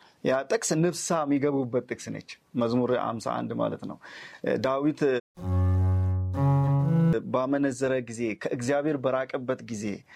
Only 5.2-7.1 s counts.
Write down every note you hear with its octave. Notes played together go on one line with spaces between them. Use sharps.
F#2
C#3
E3